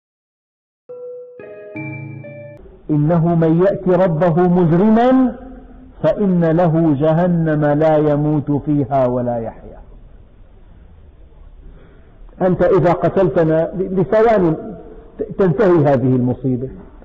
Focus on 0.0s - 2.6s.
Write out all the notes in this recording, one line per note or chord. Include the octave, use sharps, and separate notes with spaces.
B4
G#4 D#5
A2 C#3 D#4 D7
D5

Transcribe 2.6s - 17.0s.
إنه من يأتي ربه مجرما فإن له جهنم لا يموت فيها ولا يحيا. أنت إذا قتلتنا لثوان تنتهي هذه المصيبة.